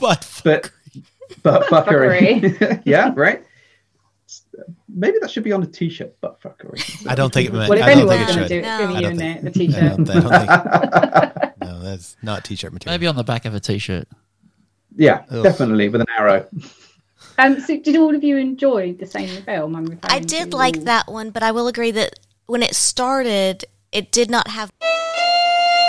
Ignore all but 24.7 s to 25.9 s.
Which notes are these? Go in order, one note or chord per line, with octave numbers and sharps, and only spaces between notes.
E5
F5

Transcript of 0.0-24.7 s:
But but butt fuckery, Fuckery. yeah, right. Maybe that should be on a t-shirt. Butt fuckery. I don't think it meant. well, if anyone's going to do it, it's going to be you in think- it, the I t-shirt. don't, I don't think. No, that's not t-shirt material. Maybe on the back of a t-shirt. Yeah, Ugh. definitely with an arrow. Um, so did all of you enjoy the same film? I'm I did to? like that one, but I will agree that when it started, it did not have